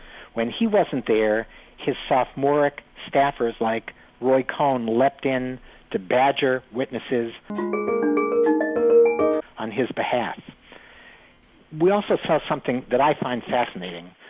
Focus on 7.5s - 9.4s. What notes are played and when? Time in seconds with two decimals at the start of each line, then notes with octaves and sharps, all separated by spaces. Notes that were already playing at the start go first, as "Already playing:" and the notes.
Already playing: G#3
7.58 F4
7.73 G#4
7.87 A#3 G#4
8.03 D4
8.17 G#4
8.32 A#4
8.46 D#4
8.61 D#5
8.76 A#3 A#4
8.90 A#4
9.05 G#5
9.19 D#4 G#4